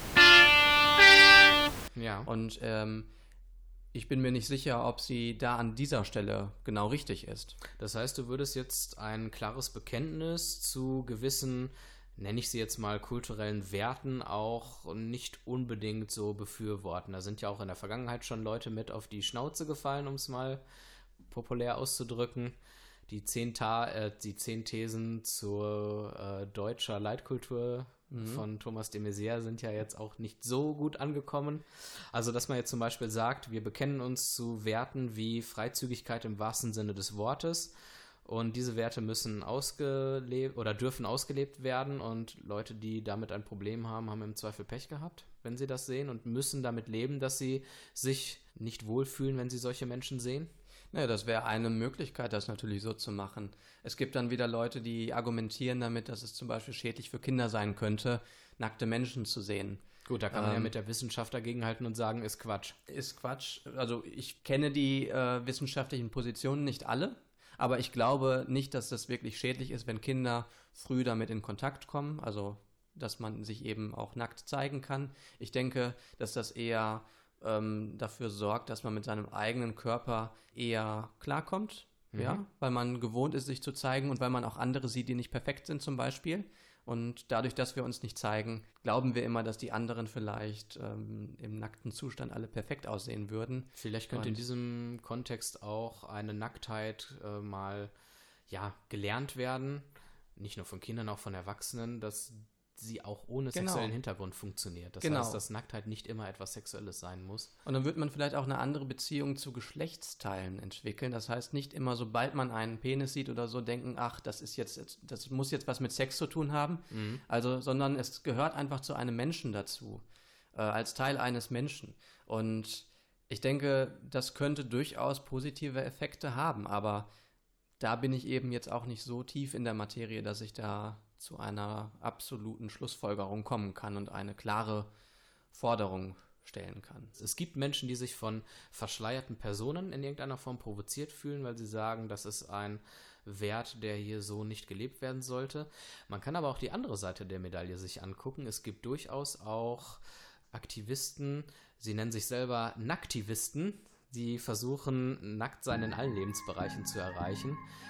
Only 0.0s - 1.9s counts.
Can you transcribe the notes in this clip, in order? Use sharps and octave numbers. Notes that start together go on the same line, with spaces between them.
D4 F4
G4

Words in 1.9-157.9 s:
Ja. Und ähm, ich bin mir nicht sicher, ob sie da an dieser Stelle genau richtig ist. Das heißt, du würdest jetzt ein klares Bekenntnis zu gewissen nenne ich sie jetzt mal, kulturellen Werten auch nicht unbedingt so befürworten. Da sind ja auch in der Vergangenheit schon Leute mit auf die Schnauze gefallen, um es mal populär auszudrücken. Die zehn, Ta äh, die zehn Thesen zur äh, deutscher Leitkultur mhm. von Thomas de Maizière sind ja jetzt auch nicht so gut angekommen. Also, dass man jetzt zum Beispiel sagt, wir bekennen uns zu Werten wie Freizügigkeit im wahrsten Sinne des Wortes und diese Werte müssen ausgelebt oder dürfen ausgelebt werden. Und Leute, die damit ein Problem haben, haben im Zweifel Pech gehabt, wenn sie das sehen und müssen damit leben, dass sie sich nicht wohlfühlen, wenn sie solche Menschen sehen. Naja, das wäre eine Möglichkeit, das natürlich so zu machen. Es gibt dann wieder Leute, die argumentieren damit, dass es zum Beispiel schädlich für Kinder sein könnte, nackte Menschen zu sehen. Gut, da kann man ähm, ja mit der Wissenschaft dagegenhalten und sagen, ist Quatsch. Ist Quatsch. Also ich kenne die äh, wissenschaftlichen Positionen nicht alle. Aber ich glaube nicht, dass das wirklich schädlich ist, wenn Kinder früh damit in Kontakt kommen, also dass man sich eben auch nackt zeigen kann. Ich denke, dass das eher ähm, dafür sorgt, dass man mit seinem eigenen Körper eher klarkommt, mhm. ja, weil man gewohnt ist, sich zu zeigen und weil man auch andere sieht, die nicht perfekt sind zum Beispiel. Und dadurch, dass wir uns nicht zeigen, glauben wir immer, dass die anderen vielleicht ähm, im nackten Zustand alle perfekt aussehen würden. Vielleicht könnte in diesem Kontext auch eine Nacktheit äh, mal ja gelernt werden, nicht nur von Kindern, auch von Erwachsenen, dass sie auch ohne genau. sexuellen Hintergrund funktioniert. Das genau. heißt, dass Nacktheit nicht immer etwas Sexuelles sein muss. Und dann wird man vielleicht auch eine andere Beziehung zu Geschlechtsteilen entwickeln. Das heißt, nicht immer, sobald man einen Penis sieht oder so, denken, ach, das ist jetzt, das muss jetzt was mit Sex zu tun haben. Mhm. Also, sondern es gehört einfach zu einem Menschen dazu, äh, als Teil eines Menschen. Und ich denke, das könnte durchaus positive Effekte haben, aber da bin ich eben jetzt auch nicht so tief in der Materie, dass ich da zu einer absoluten Schlussfolgerung kommen kann und eine klare Forderung stellen kann. Es gibt Menschen, die sich von verschleierten Personen in irgendeiner Form provoziert fühlen, weil sie sagen, das ist ein Wert, der hier so nicht gelebt werden sollte. Man kann aber auch die andere Seite der Medaille sich angucken. Es gibt durchaus auch Aktivisten, sie nennen sich selber Nacktivisten, die versuchen, Nacktsein in allen Lebensbereichen zu erreichen,